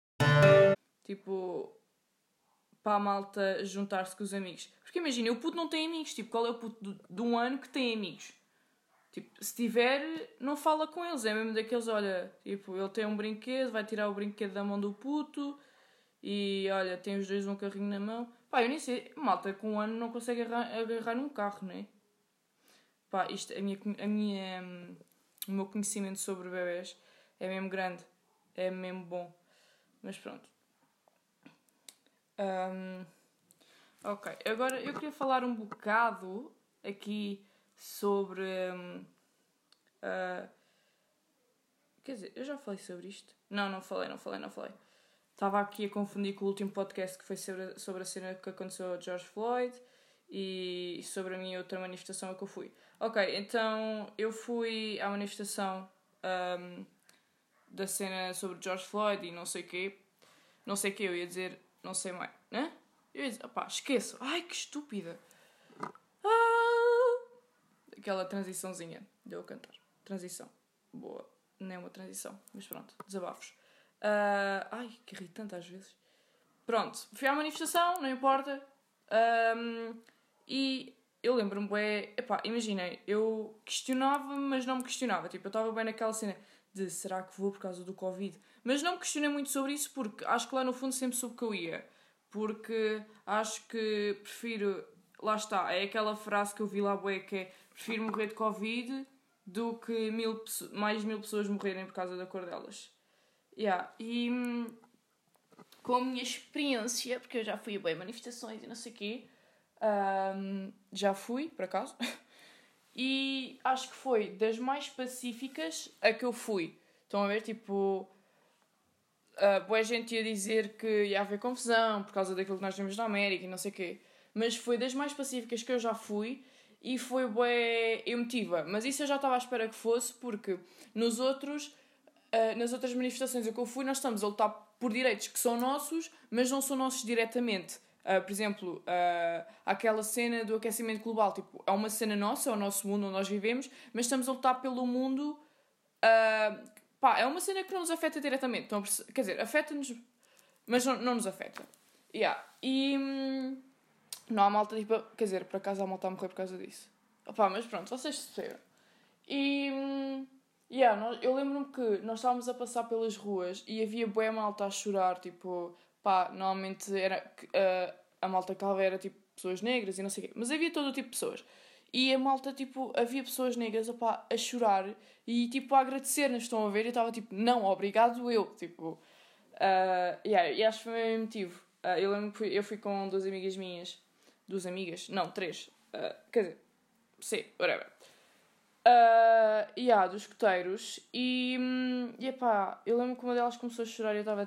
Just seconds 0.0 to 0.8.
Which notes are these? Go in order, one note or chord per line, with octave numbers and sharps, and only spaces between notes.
D3
G3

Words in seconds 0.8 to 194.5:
tipo, para a malta juntar-se com os amigos. Porque imagina, o puto não tem amigos. Tipo, qual é o puto de, de um ano que tem amigos? Tipo, se tiver, não fala com eles. É mesmo daqueles, olha, tipo, ele tem um brinquedo, vai tirar o brinquedo da mão do puto e olha, tem os dois um carrinho na mão. Pá, eu nem sei, malta com um ano não consegue agarrar, num carro, não é? Pá, isto, a minha, a minha, um, o meu conhecimento sobre bebés é mesmo grande, é mesmo bom. Mas pronto. Um, ok, agora eu queria falar um bocado aqui sobre. Um, uh, quer dizer, eu já falei sobre isto? Não, não falei, não falei, não falei. Estava aqui a confundir com o último podcast que foi sobre, sobre a cena que aconteceu a George Floyd e sobre a minha outra manifestação a que eu fui. Ok, então eu fui à manifestação um, da cena sobre George Floyd e não sei o quê. Não sei o quê, eu ia dizer, não sei mais, né? Eu dizer, opá, esqueço. Ai, que estúpida. Ah! Aquela transiçãozinha de eu cantar. Transição. Boa. Nem uma transição, mas pronto, desabafos. Uh, ai, que irritante às vezes. Pronto, fui à manifestação, não importa. Um, e eu lembro-me, bem, epá, imaginei, eu questionava, mas não me questionava. Tipo, eu estava bem naquela cena de será que vou por causa do Covid? Mas não me questionei muito sobre isso porque acho que lá no fundo sempre soube que eu ia. Porque acho que prefiro, lá está, é aquela frase que eu vi lá, bem, que é prefiro morrer de Covid do que mil, mais mil pessoas morrerem por causa da cor delas. Yeah. E com a minha experiência, porque eu já fui a bem manifestações e não sei o quê, um, já fui, por acaso, e acho que foi das mais pacíficas a que eu fui. Estão a ver? Tipo, uh, boa gente ia dizer que ia haver confusão por causa daquilo que nós vimos na América e não sei o quê, mas foi das mais pacíficas que eu já fui e foi bué emotiva. Mas isso eu já estava à espera que fosse, porque nos outros uh, nas outras manifestações a que eu fui, nós estamos a lutar por direitos que são nossos, mas não são nossos diretamente. Uh, por exemplo, uh, aquela cena do aquecimento global, tipo, é uma cena nossa, é o nosso mundo onde nós vivemos, mas estamos a lutar pelo mundo. Uh, pá, é uma cena que não nos afeta diretamente. Então, quer dizer, afeta-nos, mas não, não nos afeta. Yeah. E hum, não há malta, tipo, quer dizer, por acaso há malta a morrer por causa disso. Opá, mas pronto, vocês perceberam. E. Hum, Yeah, eu lembro-me que nós estávamos a passar pelas ruas e havia boa malta a chorar, tipo, pá, normalmente era, uh, a malta que estava era tipo pessoas negras e não sei o quê, mas havia todo o tipo de pessoas. E a malta, tipo, havia pessoas negras opá, a chorar e tipo a agradecer-nos, estão a ver? E eu estava tipo, não, obrigado eu, tipo, Uh, yeah, e acho que foi o mesmo motivo. Uh, eu lembro que fui, eu fui com duas amigas minhas. Duas amigas? Não, três. Uh, quer dizer, sim, whatever. Uh, yeah, dos escoteiros. E, hum, e epá, eu lembro que uma delas começou a chorar e eu estava